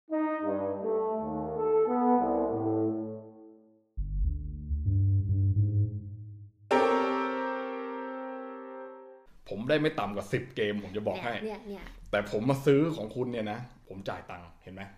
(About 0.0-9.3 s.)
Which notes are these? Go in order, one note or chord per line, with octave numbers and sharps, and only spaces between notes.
D#4
G2
A3
D#2
A4
B3
C2
A2
G1
D2
G2
G2
G#2
C4 G4 A4 A#4 C#5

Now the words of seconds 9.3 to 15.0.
ผมได้ไม่ต่ำกว่า 10 เกม ผมจะบอกให้เนี่ยเนี่ยแต่ผมมาซื้อของคุณเนี่ยนะผมจ่ายตังค์เห็นไหม